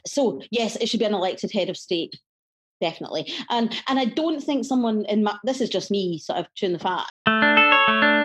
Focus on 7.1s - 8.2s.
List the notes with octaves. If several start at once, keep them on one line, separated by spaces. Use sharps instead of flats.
A3
D4
A4
C#5
A3
D4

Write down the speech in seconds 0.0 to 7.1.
So yes, it should be an elected head of state definitely. And and I don't think someone in my this is just me sort of chewing the fat.